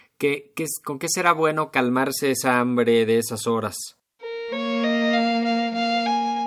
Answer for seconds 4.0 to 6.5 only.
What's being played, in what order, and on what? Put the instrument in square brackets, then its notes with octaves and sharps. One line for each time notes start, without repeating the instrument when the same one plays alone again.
[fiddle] A#4
[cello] A#3 [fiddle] C#5
[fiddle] D#5
F5
F5
[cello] A#3 [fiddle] F5
[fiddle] G#5